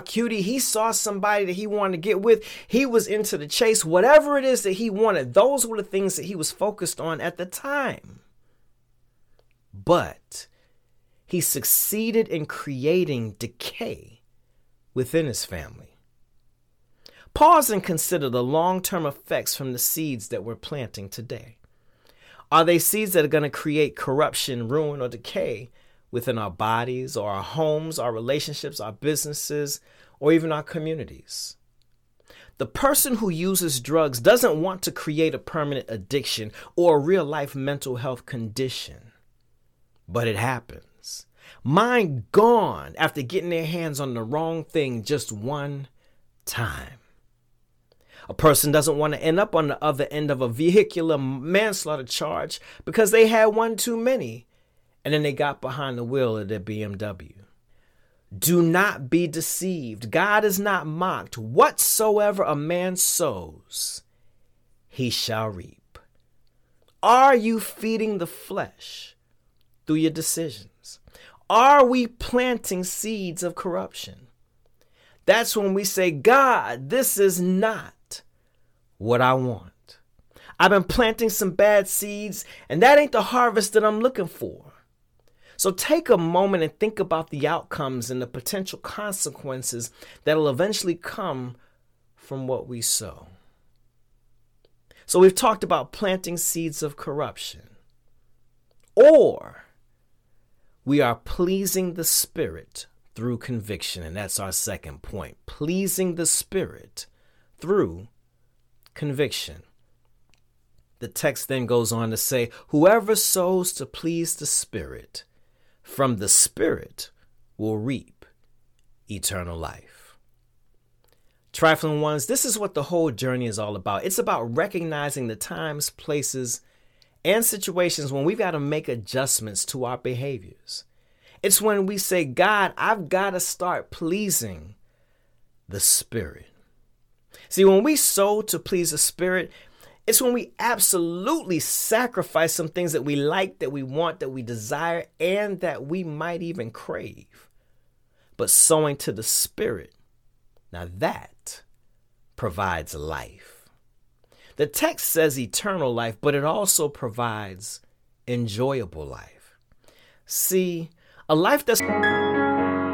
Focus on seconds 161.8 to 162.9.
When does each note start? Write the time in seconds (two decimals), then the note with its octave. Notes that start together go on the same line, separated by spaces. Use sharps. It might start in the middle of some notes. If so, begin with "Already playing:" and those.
Already playing: F#2 C#4 B6 C#7
161.88 G#3
162.03 G#6
162.11 C#3
162.34 C#4
162.58 F#2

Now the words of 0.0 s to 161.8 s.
a cutie, he saw somebody that he wanted to get with. He was into the chase. Whatever it is that he wanted, those were the things that he was focused on at the time. But he succeeded in creating decay within his family. Pause and consider the long term effects from the seeds that we're planting today. Are they seeds that are going to create corruption, ruin, or decay within our bodies or our homes, our relationships, our businesses, or even our communities? The person who uses drugs doesn't want to create a permanent addiction or a real life mental health condition, but it happens. Mind gone after getting their hands on the wrong thing just one time. A person doesn't want to end up on the other end of a vehicular manslaughter charge because they had one too many and then they got behind the wheel of their BMW. Do not be deceived. God is not mocked. Whatsoever a man sows, he shall reap. Are you feeding the flesh through your decisions? Are we planting seeds of corruption? That's when we say, God, this is not what I want. I've been planting some bad seeds, and that ain't the harvest that I'm looking for. So take a moment and think about the outcomes and the potential consequences that'll eventually come from what we sow. So we've talked about planting seeds of corruption. Or we are pleasing the Spirit through conviction. And that's our second point pleasing the Spirit through conviction. The text then goes on to say, Whoever sows to please the Spirit, from the Spirit will reap eternal life. Trifling ones, this is what the whole journey is all about. It's about recognizing the times, places, and situations when we've got to make adjustments to our behaviors. It's when we say, God, I've got to start pleasing the Spirit. See, when we sow to please the Spirit, it's when we absolutely sacrifice some things that we like, that we want, that we desire, and that we might even crave. But sowing to the Spirit, now that provides life. The text says eternal life, but it also provides enjoyable life. See, a life that's